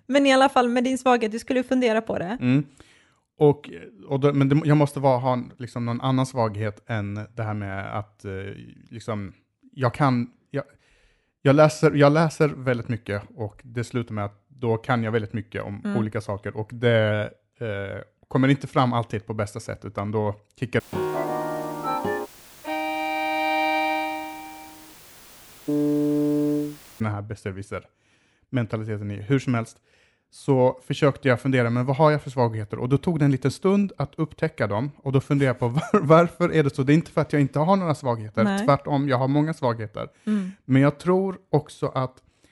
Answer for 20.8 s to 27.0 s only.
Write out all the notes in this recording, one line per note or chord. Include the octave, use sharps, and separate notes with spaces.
D#3 F#4 A#4 C5 G#5
B3 D4 F4 E5
A#3 D#5
C4 A#4 G5 A5 E6
F4 G#4 D5
D#4 G5
D3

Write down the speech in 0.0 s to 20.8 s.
Men i alla fall med din svaghet, du skulle fundera på det. Mm. Och, och då, men det, jag måste vara, ha liksom någon annan svaghet än det här med att eh, liksom, jag kan, jag, läser, jag läser väldigt mycket och det slutar med att då kan jag väldigt mycket om Mm. olika saker och det eh, kommer inte fram alltid på bästa sätt utan då kickar